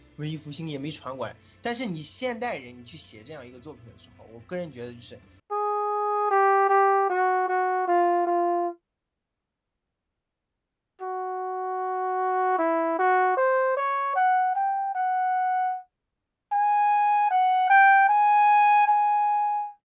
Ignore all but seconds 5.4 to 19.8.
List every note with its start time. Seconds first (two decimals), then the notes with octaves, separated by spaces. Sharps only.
5.52 G#4
6.31 G4
6.69 G4
7.09 F#4
7.48 F#4
7.88 F4
8.27 F4
11.01 F#4
12.59 E4
12.99 F#4
13.37 C5
13.77 C#5
14.16 F#5
14.55 G5
14.95 F#5
16.52 G#5
17.30 F#5
17.70 G5
18.09 G#5
18.87 G#5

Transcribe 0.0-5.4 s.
文艺复兴也没传过来。但是你现代人你去写这样一个作品的时候，我个人觉得就是